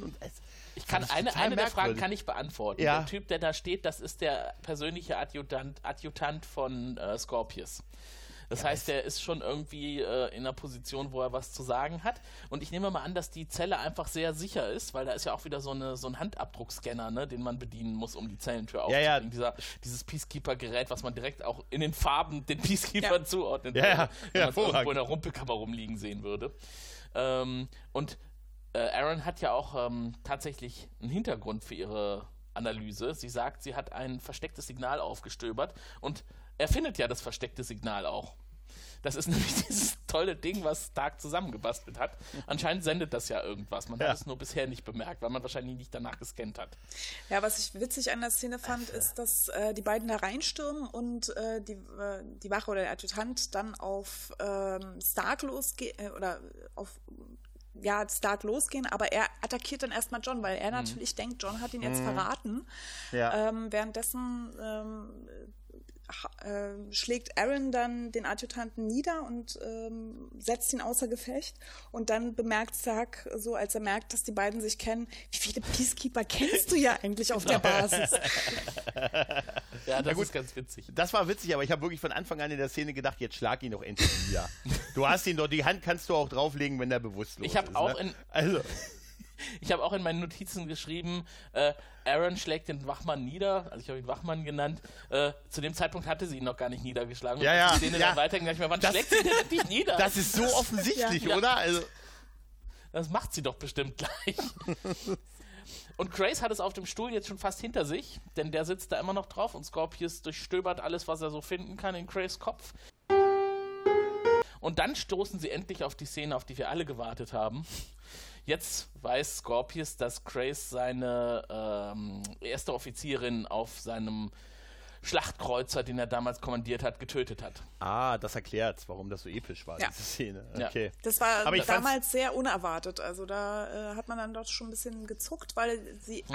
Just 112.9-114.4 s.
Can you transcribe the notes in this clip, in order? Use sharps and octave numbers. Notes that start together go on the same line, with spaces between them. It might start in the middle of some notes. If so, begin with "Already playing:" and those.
G4
G#4
A#4